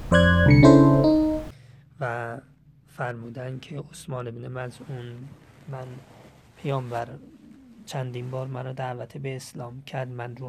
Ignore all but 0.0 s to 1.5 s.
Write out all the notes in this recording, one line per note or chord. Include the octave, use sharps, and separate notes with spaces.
F2 C5 D5 F#6 G#6
C2 D3 C#7
C#3 C#4 D4 E4 A4 C5
D#4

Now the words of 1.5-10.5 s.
و فرمودن که عثمان بن مزعون من پیامبر چندین بار مرا دعوت به اسلام کرد من رو